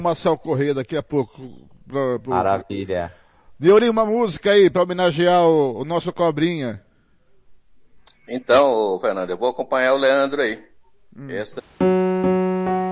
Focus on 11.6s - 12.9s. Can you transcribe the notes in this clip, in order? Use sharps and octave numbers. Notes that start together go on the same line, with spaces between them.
F#3
F#3
F#4